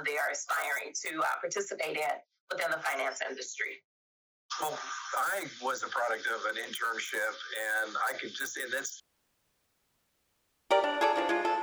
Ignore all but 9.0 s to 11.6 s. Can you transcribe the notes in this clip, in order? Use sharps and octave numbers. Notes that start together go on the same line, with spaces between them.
G4 A#4 D5
D4
G#4 A4 D5
E3 F3 D4
G#3 F4
A4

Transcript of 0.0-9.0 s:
they are aspiring to uh, participate in within the finance industry. Well, I was a product of an internship, and I could just, and that's